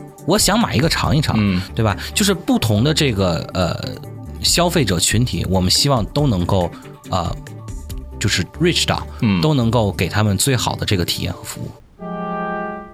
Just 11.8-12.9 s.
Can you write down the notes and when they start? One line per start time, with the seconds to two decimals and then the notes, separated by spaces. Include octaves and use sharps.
12.00 F3 F#3 G#3 G4